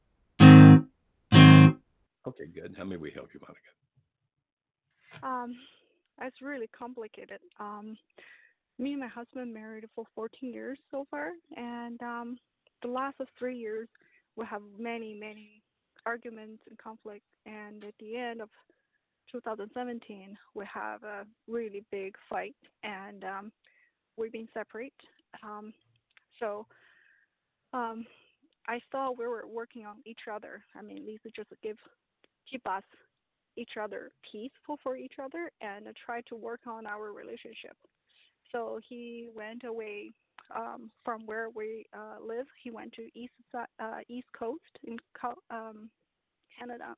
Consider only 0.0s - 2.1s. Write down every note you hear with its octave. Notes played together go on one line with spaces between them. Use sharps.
G#2 D#3 F#3 C4
G#2 D#3 F#3 C4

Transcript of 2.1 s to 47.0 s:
Okay, good. How may we help you, Monica? Um, it's really complicated. Um, me and my husband married for 14 years so far, and um, the last of three years we have many, many arguments and conflict. And at the end of 2017, we have a really big fight, and um, we've been separate. Um, so um, I thought we were working on each other. I mean, these just give keep us each other peaceful for each other and try to work on our relationship. So he went away um, from where we uh, live. He went to east uh, east coast in um, Canada.